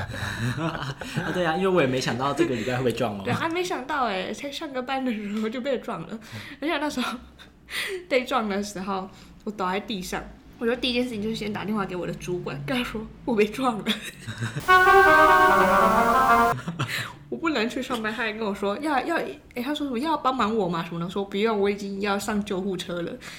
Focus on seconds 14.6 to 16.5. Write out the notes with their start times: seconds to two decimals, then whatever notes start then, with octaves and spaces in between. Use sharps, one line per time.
14.69 F#4
14.86 G4
14.96 G4
15.06 D#4
15.18 D#4
15.28 F#4
15.38 F#4
15.49 G3
15.59 F#3
15.71 G3
15.81 A3
15.97 A#3
16.13 C4
16.29 A#3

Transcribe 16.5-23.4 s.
我不能去上班。他还跟我说要要，哎、欸，他说什么要帮忙我嘛？什么的？说不用，我已经要上救护车了。